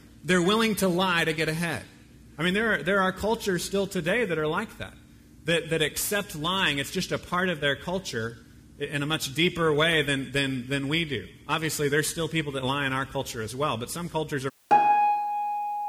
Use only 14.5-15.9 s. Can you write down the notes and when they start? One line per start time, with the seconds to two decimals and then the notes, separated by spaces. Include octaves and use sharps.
14.71 G#5